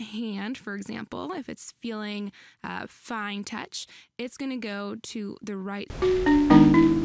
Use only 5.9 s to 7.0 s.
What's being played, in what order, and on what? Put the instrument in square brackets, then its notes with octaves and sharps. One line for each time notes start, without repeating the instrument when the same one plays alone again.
[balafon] F#4
D4
D#3 G#3 B3 D4 D#4
E4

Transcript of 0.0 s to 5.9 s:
hand, for example, if it's feeling uh, fine touch, it's going to go to the right